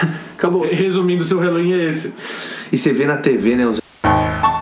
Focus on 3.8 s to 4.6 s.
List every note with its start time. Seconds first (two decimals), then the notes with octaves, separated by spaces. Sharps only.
4.04 G#1 D#2
4.43 A5 C#6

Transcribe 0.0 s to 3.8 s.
Acabou. Resumindo, seu Halloween é esse. E você vê na TV, né, os